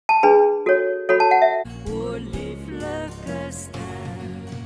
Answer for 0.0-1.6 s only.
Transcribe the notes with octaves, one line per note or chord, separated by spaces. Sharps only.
A5
D4 G#4 B4 B5
F#4 A4 C#5
F#4 A4 C#5 B5
A5
F#5
E5